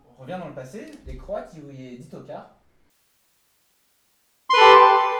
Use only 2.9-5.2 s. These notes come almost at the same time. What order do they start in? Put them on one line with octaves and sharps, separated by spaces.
C6 B4 A4 G4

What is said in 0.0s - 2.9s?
reviens dans le passé, les Croates, ils voyaient 10 tocards,